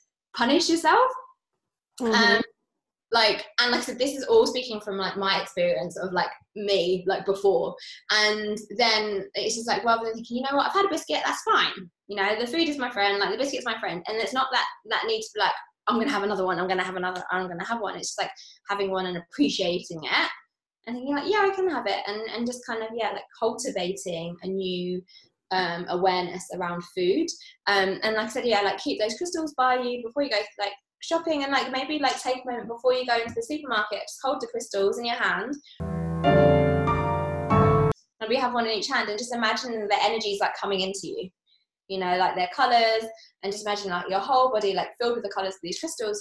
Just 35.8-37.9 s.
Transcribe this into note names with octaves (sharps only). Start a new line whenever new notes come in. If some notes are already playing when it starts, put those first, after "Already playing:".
Already playing: E2 G3
F2 D3 G3 C#4 D5 F5
A#5 D6
A1 G2 D3 C#6 E6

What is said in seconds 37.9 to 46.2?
and we have one in each hand and just imagine the energies like coming into you. You know, like their colours and just imagine like your whole body like filled with the colours of these crystals